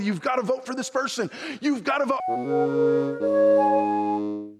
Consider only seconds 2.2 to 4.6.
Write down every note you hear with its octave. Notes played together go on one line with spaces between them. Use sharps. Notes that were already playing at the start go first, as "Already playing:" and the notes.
Already playing: F#5
A#2
B2
C#3 A#4
C#5
G#2 C#5
G#5